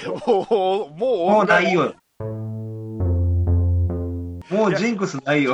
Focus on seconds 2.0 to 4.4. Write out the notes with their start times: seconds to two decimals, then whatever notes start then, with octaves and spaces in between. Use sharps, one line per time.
2.20 A2
3.00 F#2
3.05 F2
3.47 F2
3.89 F2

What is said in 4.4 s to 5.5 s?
もうジンクスないよ。